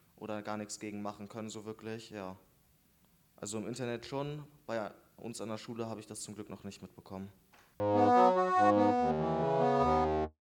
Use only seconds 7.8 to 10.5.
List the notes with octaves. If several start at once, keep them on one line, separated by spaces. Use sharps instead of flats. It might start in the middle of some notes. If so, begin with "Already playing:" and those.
Already playing: G#2
B3
F#3
F#4
G#2
B3
D#2
E3
C#3
B3
D#2